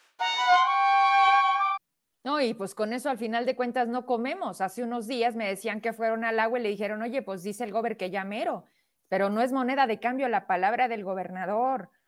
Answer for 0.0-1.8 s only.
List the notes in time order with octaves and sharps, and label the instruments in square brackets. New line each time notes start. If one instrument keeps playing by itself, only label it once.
[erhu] F#5 [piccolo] A#5
[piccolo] B5
C6
[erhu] G5 [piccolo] C#6
[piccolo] D6